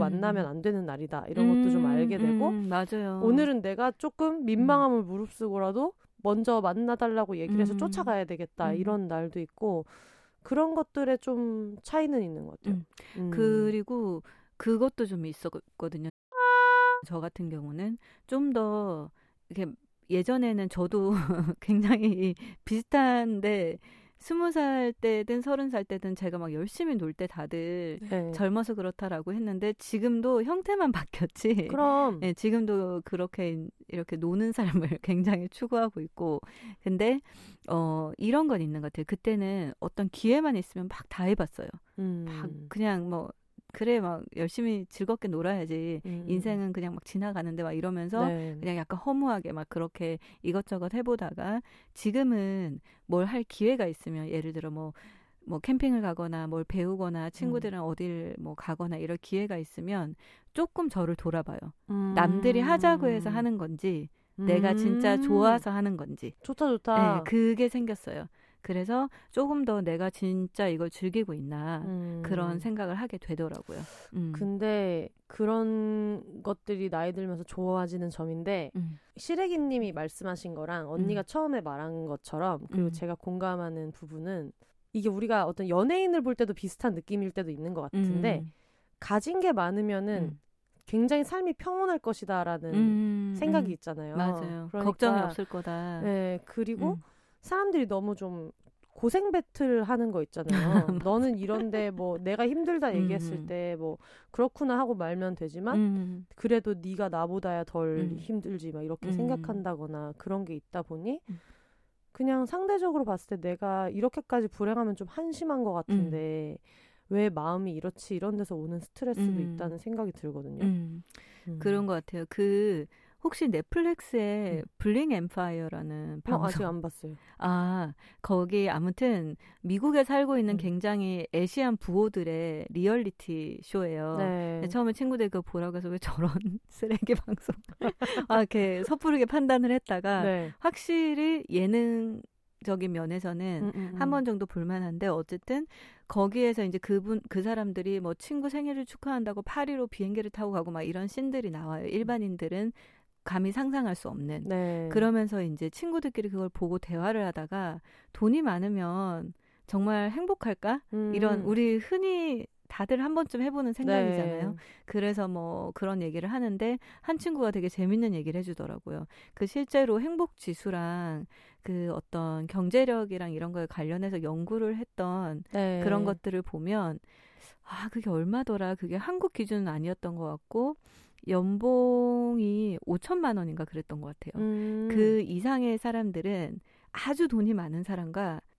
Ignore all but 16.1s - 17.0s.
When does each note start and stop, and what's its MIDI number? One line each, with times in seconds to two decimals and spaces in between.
16.35 16.95 71